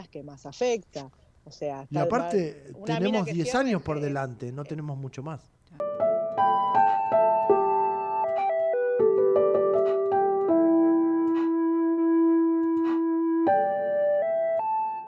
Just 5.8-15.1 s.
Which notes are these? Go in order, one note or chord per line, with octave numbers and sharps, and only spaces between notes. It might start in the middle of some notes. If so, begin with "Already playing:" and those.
Already playing: D5
E5
G5 B5
G5 A5
E5
G4
E5
G5
E5
B4
G4 A4
B4
D5
D5
E5
G5
E4 E5
E4
D5 G5
E5
A5